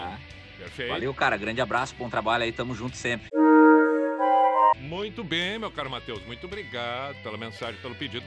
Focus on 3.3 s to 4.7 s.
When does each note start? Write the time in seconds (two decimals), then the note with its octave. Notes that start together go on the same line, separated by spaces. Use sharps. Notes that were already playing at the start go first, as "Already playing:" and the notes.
3.32 D#4 A#4 C#5
3.82 C#5
4.18 C5 G5 B5
4.54 D#5 A#5 C6